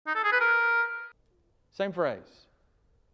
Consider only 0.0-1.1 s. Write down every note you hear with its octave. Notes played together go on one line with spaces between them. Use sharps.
D#4
A4
G#4
B4
A#4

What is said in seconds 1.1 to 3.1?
Same phrase.